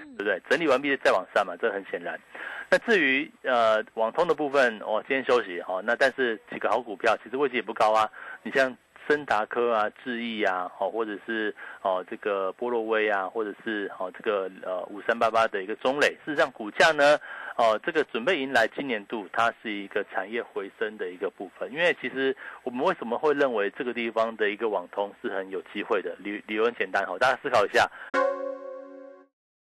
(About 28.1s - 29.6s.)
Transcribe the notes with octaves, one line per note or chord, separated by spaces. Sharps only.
C#4 F#4 C5 C#5